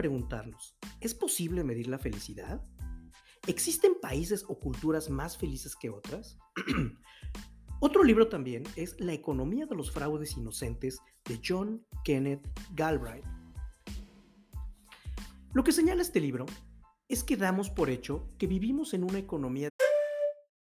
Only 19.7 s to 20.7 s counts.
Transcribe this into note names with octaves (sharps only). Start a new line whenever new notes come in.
C5
D5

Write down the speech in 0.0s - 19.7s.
preguntarnos, ¿es posible medir la felicidad? ¿Existen países o culturas más felices que otras? Otro libro también es La economía de los fraudes inocentes de John Kenneth Galbraith. Lo que señala este libro es que damos por hecho que vivimos en una economía